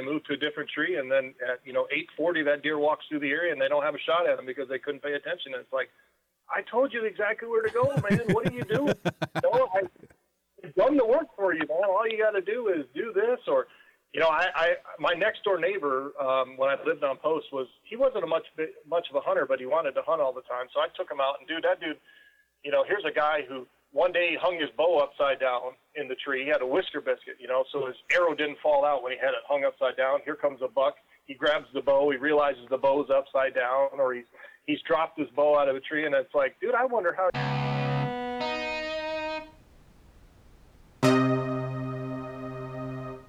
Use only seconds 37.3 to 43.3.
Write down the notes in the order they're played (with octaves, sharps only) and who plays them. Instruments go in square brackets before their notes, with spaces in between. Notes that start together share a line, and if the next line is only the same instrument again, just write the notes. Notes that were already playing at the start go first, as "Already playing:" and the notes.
[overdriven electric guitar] C#2 [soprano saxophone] B3
[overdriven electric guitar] D#4
[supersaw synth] C3 D#5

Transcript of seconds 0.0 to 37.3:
move to a different tree, and then at you know 8:40, that deer walks through the area, and they don't have a shot at him because they couldn't pay attention. And it's like, I told you exactly where to go, man. What are you doing? no, I, I've done the work for you, man. All you got to do is do this, or you know, I, I my next door neighbor um, when I lived on post was he wasn't a much much of a hunter, but he wanted to hunt all the time. So I took him out, and dude, that dude, you know, here's a guy who one day hung his bow upside down in the tree. He had a whisker biscuit, you know, so his arrow didn't fall out when he had it hung upside down. Here comes a buck. He grabs the bow. He realizes the bow's upside down, or he's he's dropped his bow out of a tree, and it's like, dude, I wonder how